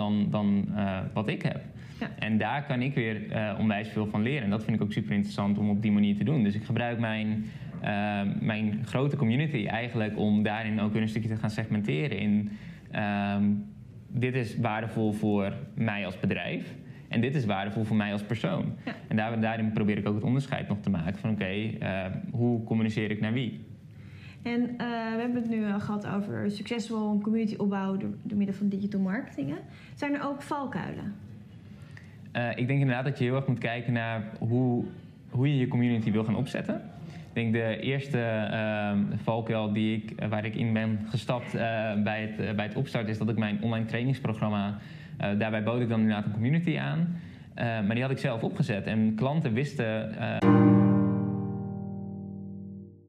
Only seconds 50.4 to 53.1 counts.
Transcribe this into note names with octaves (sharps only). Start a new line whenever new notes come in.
G2 A#2 D#3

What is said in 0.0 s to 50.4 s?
dan, dan uh, wat ik heb. Ja. En daar kan ik weer uh, onwijs veel van leren. En dat vind ik ook super interessant om op die manier te doen. Dus ik gebruik mijn, mijn grote community eigenlijk om daarin ook weer een stukje te gaan segmenteren in um, dit is waardevol voor mij als bedrijf. En dit is waardevol voor mij als persoon. Ja. En daar, daarin probeer ik ook het onderscheid nog te maken van oké, okay, uh, hoe communiceer ik naar wie? En uh, we hebben het nu uh, gehad over succesvol community opbouwen door, door middel van digital marketing. Zijn er ook valkuilen? Uh, ik denk inderdaad dat je heel erg moet kijken naar hoe, hoe je je community wil gaan opzetten. Denk de eerste uh, valkuil die ik, waar ik in ben gestapt uh, bij, het, bij het opstarten is dat ik mijn online trainingsprogramma, daarbij bood ik dan inderdaad een community aan. Maar die had ik zelf opgezet. En klanten wisten